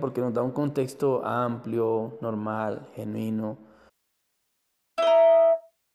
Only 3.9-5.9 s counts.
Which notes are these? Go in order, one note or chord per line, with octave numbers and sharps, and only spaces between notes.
E4 A#4 D#5